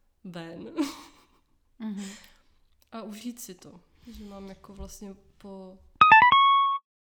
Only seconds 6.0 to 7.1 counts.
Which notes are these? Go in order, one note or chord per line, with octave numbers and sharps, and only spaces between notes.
D#6
A5
B5
C#6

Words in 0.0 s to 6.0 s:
ven. Mm-hmm. A užít si to, že mám jako vlastně po